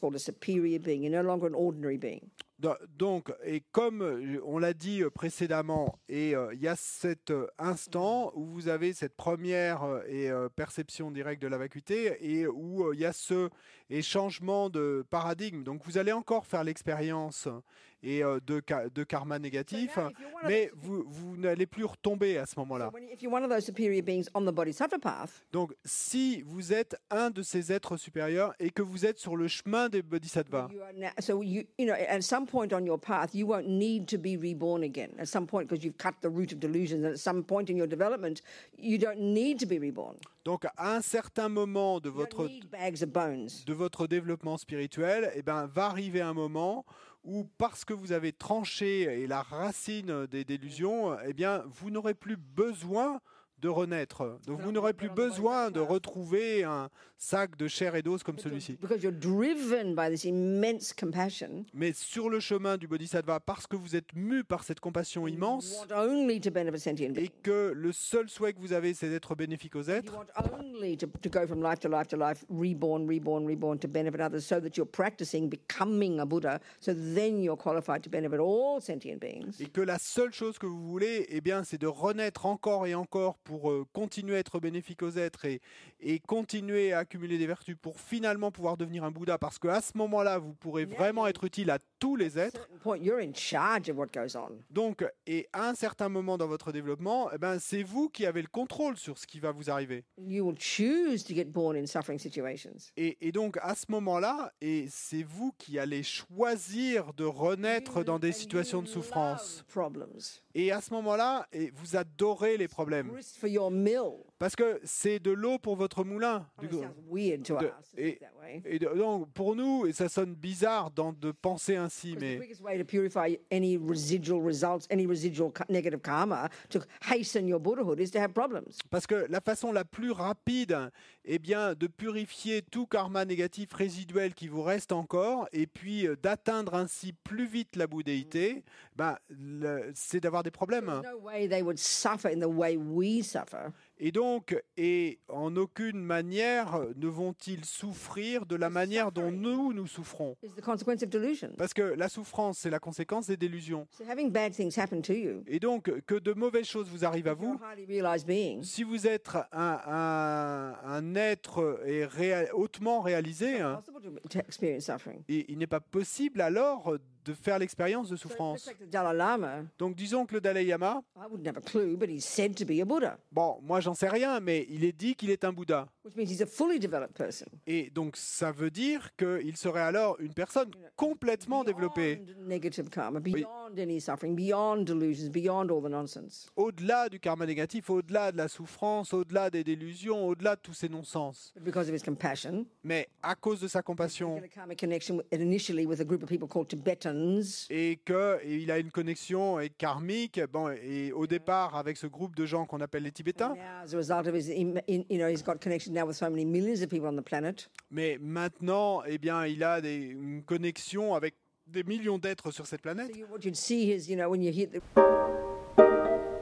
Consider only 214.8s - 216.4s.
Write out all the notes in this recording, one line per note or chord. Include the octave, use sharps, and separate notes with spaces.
D#4 G4 A#4 C#5
D#4 G4 A#4 D#5
E5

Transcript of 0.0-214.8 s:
called a superior being. You're no longer an ordinary being. Do- Donc, et comme euh, on l'a dit euh, précédemment, et euh, il y a cet instant où vous avez cette première et perception directe de la vacuité et où il y a ce changement de paradigme. Donc, vous allez encore faire l'expérience et de, karma négatif, mais those- vous, vous n'allez plus retomber à ce moment-là. Donc, si vous êtes un de ces êtres supérieurs et que vous êtes sur le chemin des bodhisattvas, point on your path, you won't need to be reborn again. At some point, because you've cut the root of delusions, and at some point in your development, you don't need to be reborn. donc à un certain moment de votre de votre développement spirituel, eh ben, va arriver un moment où, parce que vous avez tranché et la racine des délusions, eh bien, vous n'aurez plus besoin de renaître. Donc, vous n'aurez plus besoin de retrouver un sac de chair et d'os comme celui-ci. Mais sur le chemin du Bodhisattva, parce que vous êtes mu par cette compassion immense et que le seul souhait que vous avez, c'est d'être bénéfique aux êtres, want only to, to go from life to life to life, reborn, reborn, reborn, to benefit others, so that you're practicing becoming a Buddha, so then you're qualified to benefit all sentient beings. et que la seule chose que vous voulez, eh bien, c'est de renaître encore et encore pour euh, continuer à être bénéfique aux êtres et, et continuer à accumuler des vertus pour finalement pouvoir devenir un Bouddha, parce qu'à ce moment-là, vous pourrez vraiment être utile à tous les êtres. Donc, et à un certain moment dans votre développement, eh ben, c'est vous qui avez le contrôle sur ce qui va vous arriver. You will choose to get born in suffering situations. Et, et donc, à ce moment-là, et c'est vous qui allez choisir de renaître dans des situations de souffrance. Et à ce moment-là, vous adorez les problèmes. Parce que c'est de l'eau pour votre moulin. Du coup. de- et, et de- donc, pour nous, et ça sonne bizarre dans- de penser ainsi, mais, quickest way to purify any residual results, any residual ka- negative karma, to hasten your Buddhahood, is to have problems. parce que la façon la plus rapide, eh bien, de purifier tout karma négatif résiduel qui vous reste encore, et puis euh, d'atteindre ainsi plus vite la bouddhéité, le- c'est d'avoir des problèmes. There's no way they would suffer in the way we suffer. Et donc, et en aucune manière ne vont-ils souffrir de la manière dont nous, nous souffrons. Is the consequence of delusion. Parce que la souffrance, c'est la conséquence des délusions. So having bad things happen to you, Et donc, que de mauvaises choses vous arrivent à vous, si vous êtes un, un- un être et réa- hautement réalisé, il, il n'est pas possible alors de faire l'expérience de souffrance. Donc disons que le Dalai Lama, bon, moi j'en sais rien, mais il est dit qu'il est un Bouddha. Which means he's a fully developed person. Et donc ça veut dire qu'il serait alors une personne complètement développée, Beyond negative karma, beyond any suffering, beyond delusions, beyond all the nonsense. au-delà du karma négatif, au-delà de la souffrance, au-delà des délusions, au-delà de tous ces non-sens. But because of his compassion, Mais à cause de sa compassion, et qu'il a une connexion karmique, bon, et au départ avec ce groupe de gens qu'on appelle les Tibétains, Now, as a result of his, in, in- you know, he's got connection now with so many millions of people on the planet. mais maintenant, eh bien, il a des, une connection avec des millions d'êtres sur cette planète. So you, what you'd see is, you know, when you hear the,